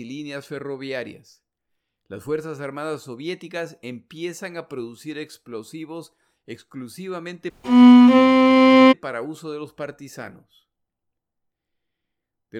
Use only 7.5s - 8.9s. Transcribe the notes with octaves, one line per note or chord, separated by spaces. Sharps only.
B3
C4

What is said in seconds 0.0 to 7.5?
y líneas ferroviarias. Las Fuerzas Armadas soviéticas empiezan a producir explosivos exclusivamente